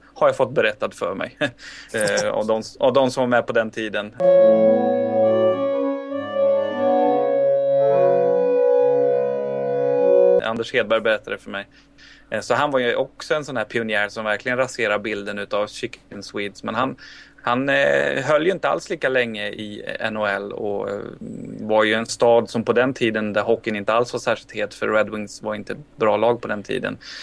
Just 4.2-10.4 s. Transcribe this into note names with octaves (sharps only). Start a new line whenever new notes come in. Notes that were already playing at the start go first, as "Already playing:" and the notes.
Already playing: F3 C#5
A2
B3
A2
F#3 D5
C#4 C#5
B4
C#4 C#5
G#2 D5
C#5
D4
D5
B3
C#5
C#3
C#3
C#3
A4
F#3 B4
C#4
C#4
C#3
G#3
C#3
C#4
F#3